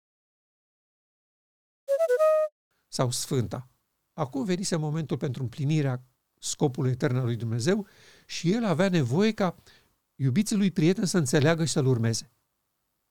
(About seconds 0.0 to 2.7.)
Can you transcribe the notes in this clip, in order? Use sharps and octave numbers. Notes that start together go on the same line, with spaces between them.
C#5
E5
B4
D#5